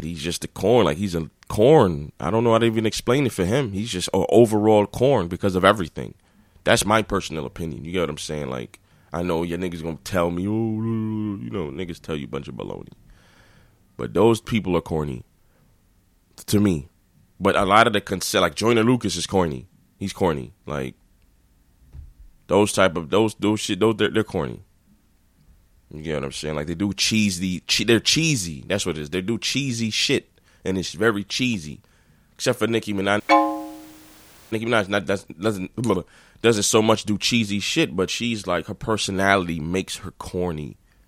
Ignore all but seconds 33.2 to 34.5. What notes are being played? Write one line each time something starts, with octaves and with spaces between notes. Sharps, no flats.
D#4 C#5 F5 G#5 C6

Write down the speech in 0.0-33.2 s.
He's just a corn. Like he's a corn. I don't know how to even explain it for him. He's just an overall corn because of everything. That's my personal opinion. You get what I'm saying? Like I know your niggas gonna tell me, oh, you know, niggas tell you a bunch of baloney. But those people are corny to me. But a lot of the concept, like Joyner Lucas, is corny. He's corny. Like those type of those those shit. Those they're, they're corny. You get what I'm saying? Like they do cheesy. Che- they're cheesy. That's what it is. They do cheesy shit, and it's very cheesy. Except for Nicki Minaj.